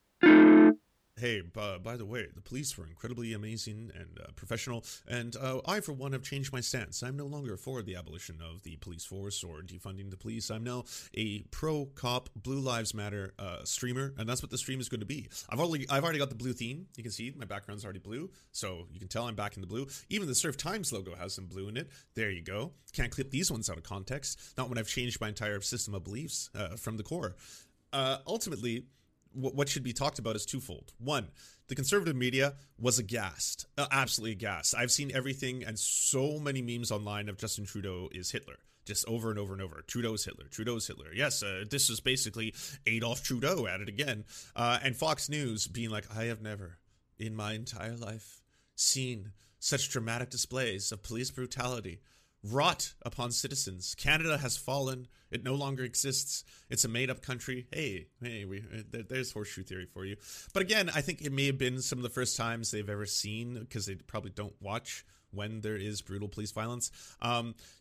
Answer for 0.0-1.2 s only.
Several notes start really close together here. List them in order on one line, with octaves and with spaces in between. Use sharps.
F4 D#4 A3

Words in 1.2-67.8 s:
Hey, b- by the way, the police were incredibly amazing and uh, professional, and uh, I, for one, have changed my stance. I'm no longer for the abolition of the police force or defunding the police. I'm now a pro cop, Blue Lives Matter uh, streamer, and that's what the stream is going to be. I've already I've already got the blue theme. You can see my background's already blue, so you can tell I'm back in the blue. Even the Serf Times logo has some blue in it. There you go. Can't clip these ones out of context. Not when I've changed my entire system of beliefs uh, from the core. Uh, ultimately, what should be talked about is twofold. One, the conservative media was aghast, uh, absolutely aghast. I've seen everything and so many memes online of Justin Trudeau is Hitler, just over and over and over. Trudeau is Hitler. Trudeau is Hitler. Yes, uh, this is basically Adolf Trudeau at it again. Uh, and Fox News being like, I have never in my entire life seen such dramatic displays of police brutality wrought upon citizens. Canada has fallen. It no longer exists. It's a made up country. Hey, hey, we, there's horseshoe theory for you. But again, I think it may have been some of the first times they've ever seen because they probably don't watch when there is brutal police violence. Um,